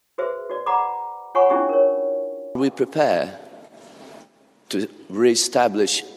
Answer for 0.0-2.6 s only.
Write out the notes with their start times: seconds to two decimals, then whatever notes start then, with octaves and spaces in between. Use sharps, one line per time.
0.18 F#4 G#4 B4 C5 E5
0.50 F#4 D5
0.66 D5 F#5 A#5 B5 D6
1.35 F4 C#5 F#5 G#5 B5 C#6
1.50 C#4 D4 E4 F4 G4 G#4
1.69 A#4 C#5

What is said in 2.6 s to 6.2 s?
we prepared to re-establish